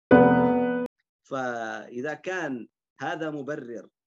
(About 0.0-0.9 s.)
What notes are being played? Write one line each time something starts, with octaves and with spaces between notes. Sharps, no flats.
F1 B3 B4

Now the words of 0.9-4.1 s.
فإذا كان هذا مبرر